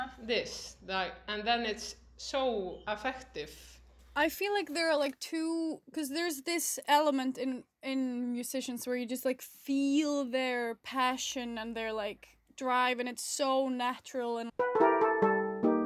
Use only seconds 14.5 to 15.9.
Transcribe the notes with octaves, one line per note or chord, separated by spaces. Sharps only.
B4
A4
E4 G4 A#4
A4
G3 A4
A#3 D#4 G4